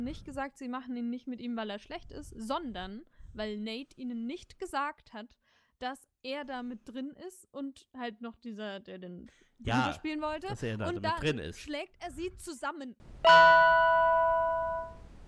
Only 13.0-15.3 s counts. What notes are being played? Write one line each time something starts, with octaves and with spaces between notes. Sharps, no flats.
E5 B5 F#6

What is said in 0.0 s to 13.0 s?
nicht gesagt, sie machen ihn nicht mit ihm, weil er schlecht ist, sondern weil Nate ihnen nicht gesagt hat, dass er da mit drin ist und halt noch dieser, der den ja, Bruder spielen wollte. Dass er da und da drin ist. schlägt er sie zusammen.